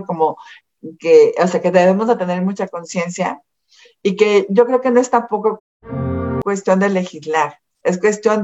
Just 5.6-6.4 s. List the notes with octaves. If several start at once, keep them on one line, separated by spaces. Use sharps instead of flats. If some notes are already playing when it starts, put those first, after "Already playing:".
F2 C3 A#3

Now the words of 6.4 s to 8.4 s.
cuestión de legislar, es cuestión